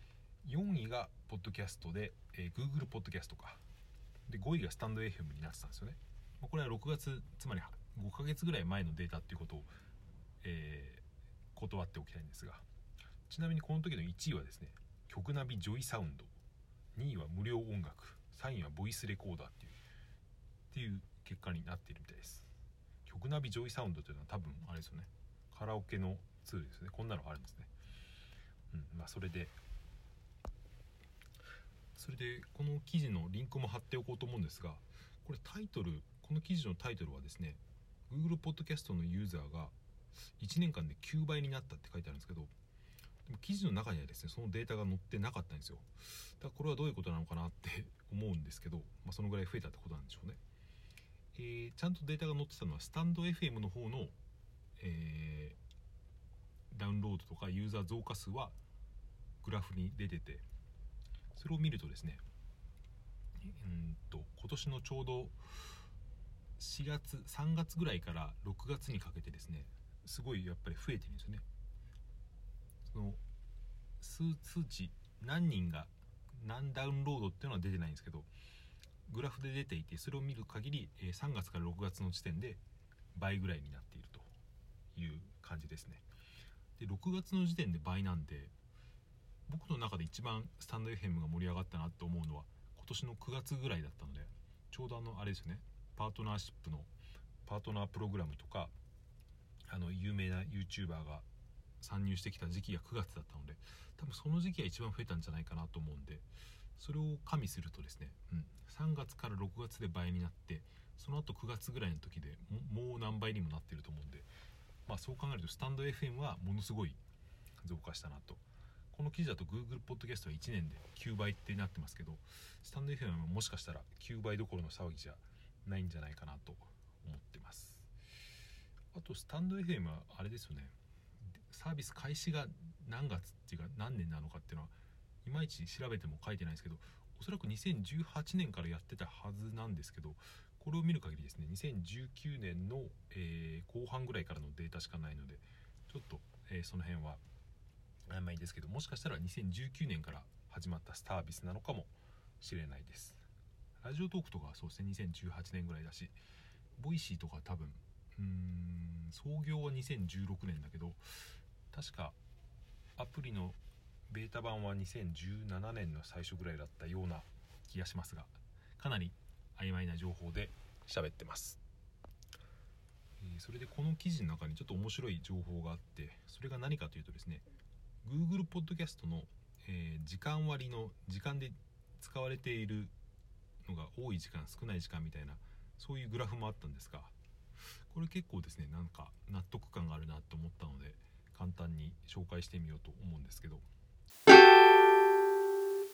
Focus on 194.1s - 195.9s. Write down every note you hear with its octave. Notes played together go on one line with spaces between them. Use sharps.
F#4 G4 A4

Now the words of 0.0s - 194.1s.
4位がポッドキャストで、えー Google ポッドキャストか。で5位がスタンド FM になってたんですよね、まあこれは6月つまり 5ヶ月ぐらい前のデータっていうことを、えー断っておきたいんですが。ちなみにこの時の1位はですね キョクナビ JOYSOUND。2位は無料音楽。3位はボイスレコーダーっていうっ ていう結果になっているみたいです。キョクナビ JOYSOUND というのは多分あれですよね。カラオケのツールですね。こんなのがあるんですね。うんまあそれでそれでこの記事のリンクも貼っておこうと思うんですがこれタイトルこの記事のタイトルはですね Google ポッドキャストのユーザーが 1年間で9倍になったって書いてあるんですけど でも記事の中にはですねそのデータが載ってなかったんですよ。だからこれはどういうことなのかなって 思うんですけど、まあ、そのぐらい増えたってことなんでしょうね、えーちゃんとデータが載ってたのはスタンド FM の方の、えーダウンロードとかユーザー増加数はグラフに出ててそれを見るとですねうんと今年のちょうど 4月3月ぐらいから6月にかけてですね すごいやっぱり増えてるんですよね。その数値何人が何ダウンロードっていうのは出てないんですけど グラフで出ていてそれを見る限り3月から6月の時点で 倍ぐらいになっているという感じですね。で6月の時点で倍なんで 僕の中で一番スタンド FM が盛り上がったなって思うのは 今年の9月ぐらいだったので ちょうどあのあれですよねパートナーシップのパートナープログラムとか あの有名な YouTuber が 参入してきた時期が9月だったので 多分その時期が一番増えたんじゃないかなと思うんで それを加味するとですね、うん、3月から6月で倍になって その後9月ぐらいの時で ももう何倍にもなってると思うんで、まあ、そう考えるとスタンド FM はものすごい 増加したなと この記事だと Google ポッドキャストは1年で9倍ってなってますけど スタンド FM はもしかしたら9倍どころの騒ぎじゃ ないんじゃないかなと思ってます。あとスタンド FM はあれですよね。サービス開始が何月っていうか何年なのかっていうのはいまいち調べても書いてないですけど おそらく2018年からやってたはずなんですけど これを見る限りですね2019年の、えー、後半ぐらいからのデータしかないので ちょっと、えー、その辺は 曖昧ですけどもしかしたら2019年から始まったサービスなのかも しれないです。Radiotalk とかそうですね2018年ぐらいだし Voicy とか多分 うーん創業は2016年だけど 確かアプリの ベータ版は2017年の最初ぐらいだったような 気がしますがかなり曖昧な情報で喋ってます、えー、それでこの記事の中にちょっと面白い情報があってそれが何かというとですね Google ポッドキャストの、えー、時間割の時間で使われているのが多い時間少ない時間みたいなそういうグラフもあったんですがこれ結構ですねなんか納得感があるなと思ったので簡単に紹介してみようと思うんですけど